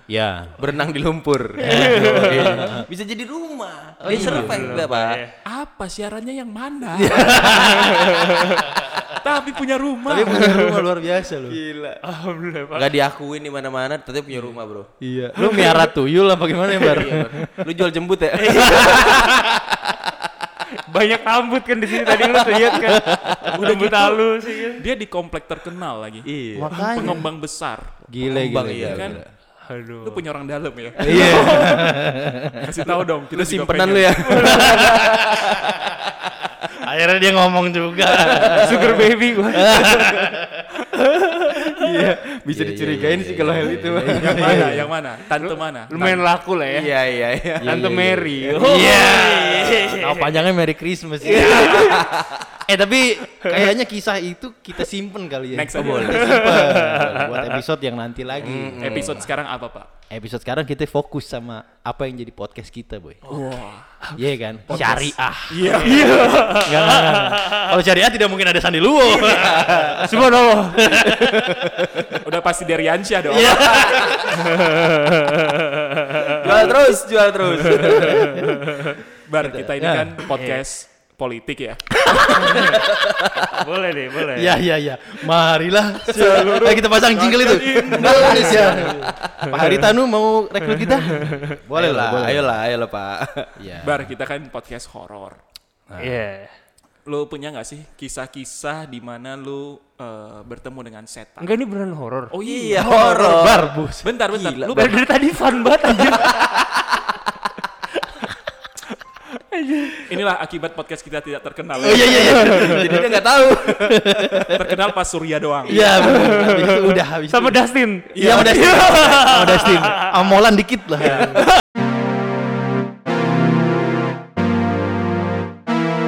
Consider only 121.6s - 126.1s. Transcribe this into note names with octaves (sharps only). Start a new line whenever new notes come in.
C3 G3 A#3
C3 E3 A#3 F4
G2 F3 A#3
E3 A#3 E4